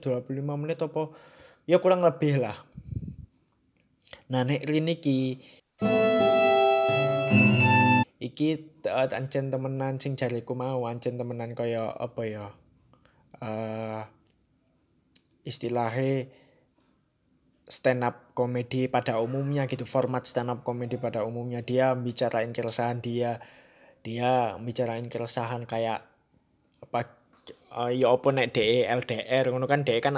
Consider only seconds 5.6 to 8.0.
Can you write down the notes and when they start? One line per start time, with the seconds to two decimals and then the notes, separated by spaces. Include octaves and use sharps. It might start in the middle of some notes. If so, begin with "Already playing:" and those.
5.82 A3 B3 E5
6.20 G4
6.88 C#3
7.30 G#2 B2 E7 F7
7.63 A5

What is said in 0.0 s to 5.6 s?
25 menit apa? Ya kurang lebih lah. Nah nek Rin iki